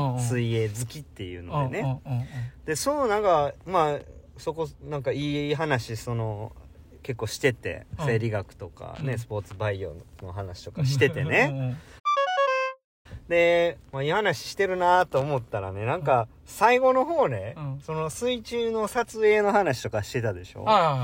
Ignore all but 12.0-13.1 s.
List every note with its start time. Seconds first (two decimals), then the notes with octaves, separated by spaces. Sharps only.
12.06 D6
12.16 C#5
12.27 F#5
12.37 C#5
12.47 C5